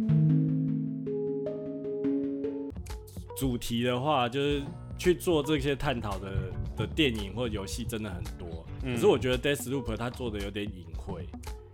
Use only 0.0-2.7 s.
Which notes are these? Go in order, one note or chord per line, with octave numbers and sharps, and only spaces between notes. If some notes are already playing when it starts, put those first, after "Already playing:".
Already playing: A3
D#3
C4
D#3
A3
D#3
G#4
C#4
D#5
C#4
G#4
C#4
C#4
A4